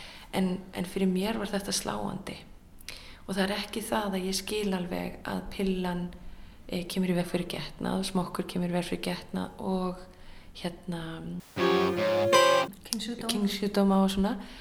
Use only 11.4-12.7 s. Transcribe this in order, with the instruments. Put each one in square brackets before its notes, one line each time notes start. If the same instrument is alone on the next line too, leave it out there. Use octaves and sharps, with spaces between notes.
[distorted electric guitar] F#2 C#5 [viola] F3 G4
[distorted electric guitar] G#2 [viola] F4 [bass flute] C#5
[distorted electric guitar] C#4 G4 [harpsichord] C5 B5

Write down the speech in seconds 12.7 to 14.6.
kynsjúdóma og svona.